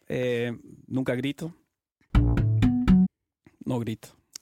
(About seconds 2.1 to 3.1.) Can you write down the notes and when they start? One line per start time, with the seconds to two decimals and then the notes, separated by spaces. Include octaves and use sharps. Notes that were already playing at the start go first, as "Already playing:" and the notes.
2.15 A#1
2.37 A2
2.62 B3
2.88 F#3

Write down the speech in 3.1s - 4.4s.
Não grito.